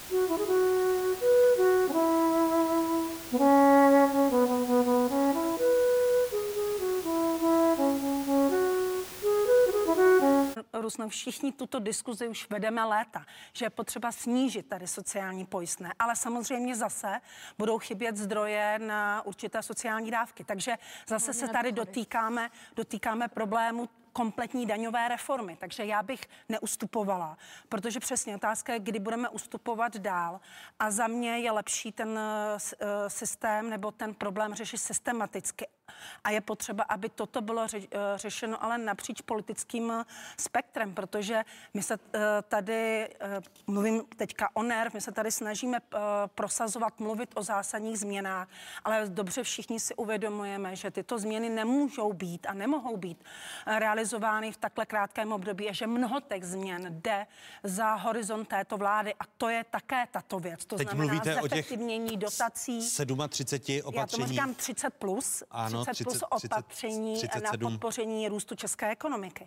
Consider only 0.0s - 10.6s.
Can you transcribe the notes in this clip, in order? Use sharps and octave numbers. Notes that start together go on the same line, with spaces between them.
F#4
E4
G#4
F#4
B4
F#4
C#4
E4
B3
C#4
C#4
B3
B3
B3
B3
C#4
E4
B4
G#4
G#4
F#4
E4
E4
C#4
C#4
C#4
F#4
G#4
B4
F#4
G#4
E4
F#4
C#4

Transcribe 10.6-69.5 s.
Rusnov, všichni tuto diskuzi už vedeme léta, že je potřeba snížit tady sociální pojistné, ale samozřejmě zase budou chybět zdroje na určité sociální dávky. Takže zase se tady dotýkáme, dotýkáme problému kompletní daňové reformy. Takže já bych neustupovala, protože přesně otázka je, kdy budeme ustupovat dál. A za mě je lepší ten uh, systém nebo ten problém řešit systematicky a je potřeba, aby toto bylo ře, eh, řešeno ale napříč politickým eh, spektrem, protože my se eh, tady, mluvím teďka o NERV, my se tady snažíme prosazovat, mluvit o zásadních změnách, ale dobře všichni si uvědomujeme, že tyto změny nemůžou být a nemohou být realizovány v takhle krátkém období a že mnoho těch změn jde za horizont této vlády a to je také tato věc. To Teď znamená mluvíte o těch dotací. 37 opatření. Já tomu říkám 30 plus. Ano, ano, 30, 30 plus opatření 30, 37. na podpoření růstu české ekonomiky.